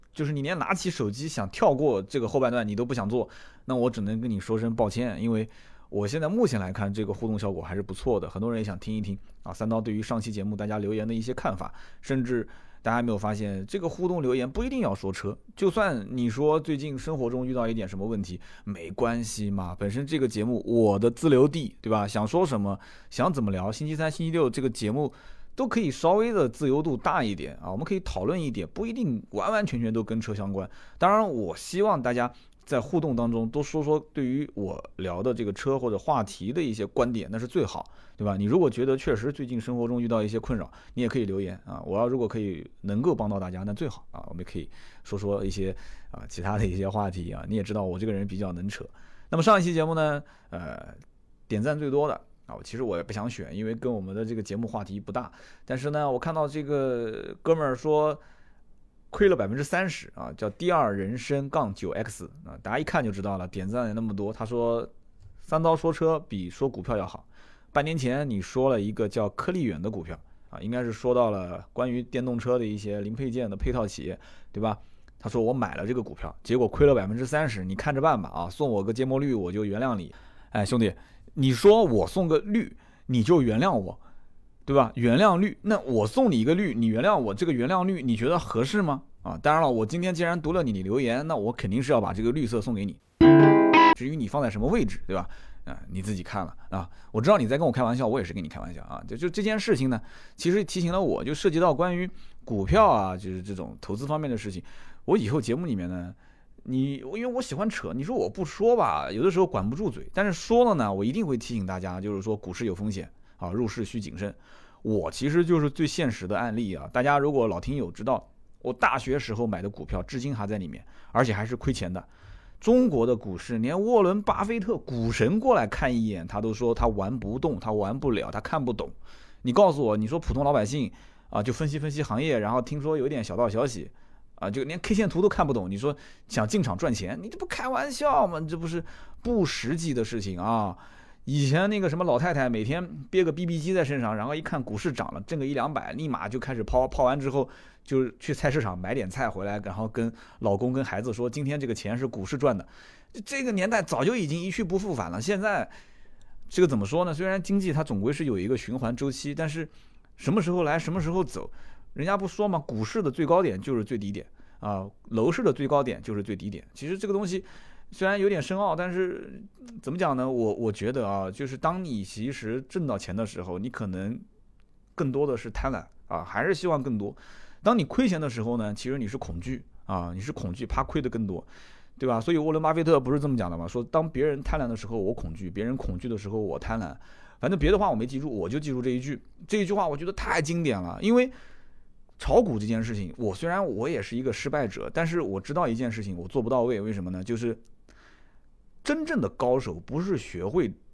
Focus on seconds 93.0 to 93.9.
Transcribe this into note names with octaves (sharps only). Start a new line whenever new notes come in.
D3 C4 E4 B5
G#3 G4
D#4 G#5 B5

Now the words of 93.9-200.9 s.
至于你放在什么位置，对吧？啊，你自己看了啊。我知道你在跟我开玩笑，我也是跟你开玩笑啊。就就这件事情呢，其实提醒了我，就涉及到关于股票啊，就是这种投资方面的事情。我以后节目里面呢，你因为我喜欢扯，你说我不说吧，有的时候管不住嘴，但是说了呢，我一定会提醒大家，就是说股市有风险啊，入市需谨慎。我其实就是最现实的案例啊！大家如果老听友知道，我大学时候买的股票至今还在里面，而且还是亏钱的。中国的股市，连沃伦·巴菲特股神过来看一眼，他都说他玩不动，他玩不了，他看不懂。你告诉我，你说普通老百姓啊，就分析分析行业，然后听说有点小道消息 啊，就连 K 线图都看不懂，你说 想进场赚钱，你这不开玩笑吗？这不是不实际的事情啊！以前那个什么老太太每天憋个 BB 机在身上，然后一看股市涨了，挣个一两百，立马就开始抛，抛完之后 就去菜市场买点菜回来，然后跟老公跟孩子说，今天这个钱是股市赚的。这个年代早就已经一去不复返了。现在这个怎么说呢？虽然经济它总归是有一个循环周期，但是什么时候来什么时候走，人家不说吗？股市的最高点就是最低点啊，楼市的最高点就是最低点。其实这个东西。虽然有点深奥，但是怎么讲呢？我我觉得啊，就是当你其实挣到钱的时候，你可能更多的是贪婪啊，还是希望更多；当你亏钱的时候呢，其实你是恐惧啊，你是恐惧，怕亏的更多。对吧？所以沃伦巴菲特不是这么讲的吗？说当别人贪婪的时候，我恐惧；别人恐惧的时候，我贪婪。反正别的话我没记住，我就记住这一句。这一句话我觉得太经典了，因为炒股这件事情，我虽然我也是一个失败者，但是我知道一件事情我做不到位。为什么呢？就是真正的高手不是学会